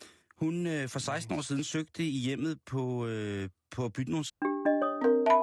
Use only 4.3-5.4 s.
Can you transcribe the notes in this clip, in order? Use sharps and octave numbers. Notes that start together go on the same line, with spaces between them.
D4 G4
D4 D#5
C#5 D#6
C4 A#4
E5 A5 B5